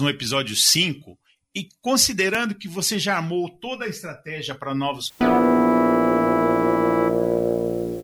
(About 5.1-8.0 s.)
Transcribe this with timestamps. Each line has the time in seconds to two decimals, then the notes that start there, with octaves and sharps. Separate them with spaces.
5.21 A#1 E3 B3 E4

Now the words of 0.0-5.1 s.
no episódio 5, e considerando que você já armou toda a estratégia para novos